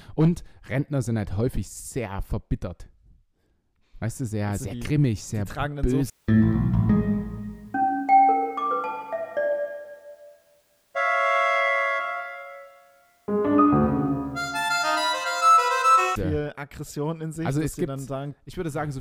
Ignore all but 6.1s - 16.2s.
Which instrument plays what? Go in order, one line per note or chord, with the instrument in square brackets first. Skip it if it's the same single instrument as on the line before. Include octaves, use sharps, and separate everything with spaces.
[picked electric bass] A2
A1
B1
A1
G#3
[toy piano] C#4
G5
A#4
D6
B4
A5
E5
D5
[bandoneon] C#5 E5 F5
[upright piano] G#3
D4
D#6
D2
C#3
[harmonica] F5
A5
F5
D#4
B5
C5
F5
E6
B4
C5
E6
F#4